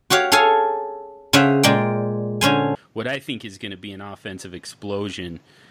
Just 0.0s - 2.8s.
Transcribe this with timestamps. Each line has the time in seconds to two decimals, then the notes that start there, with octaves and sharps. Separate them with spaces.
0.10 F#4 G4 C#5 F5
0.32 G#4 A4 C#5 F5 G#5
1.33 C#3 C#4 C5 E5 F#5
1.63 A#2 G#3 D5 G5
2.41 D3 C#4 C5 G#5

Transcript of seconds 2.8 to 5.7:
what I think is going to be an offensive explosion